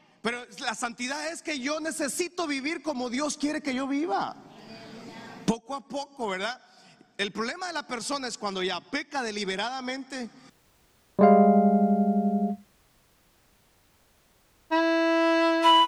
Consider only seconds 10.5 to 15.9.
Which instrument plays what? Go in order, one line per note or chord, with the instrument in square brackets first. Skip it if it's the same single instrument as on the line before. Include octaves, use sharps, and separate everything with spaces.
[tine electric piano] G3 G#3 F5
[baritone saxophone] E4
[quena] B5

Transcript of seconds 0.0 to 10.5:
Pero la santidad es que yo necesito vivir como Dios quiere que yo viva. Poco a poco, ¿verdad? El problema de la persona es cuando ya peca deliberadamente